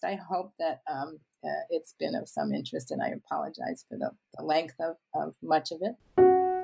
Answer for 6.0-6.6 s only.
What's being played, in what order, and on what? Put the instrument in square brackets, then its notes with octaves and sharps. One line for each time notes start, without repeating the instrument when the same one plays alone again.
[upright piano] F#4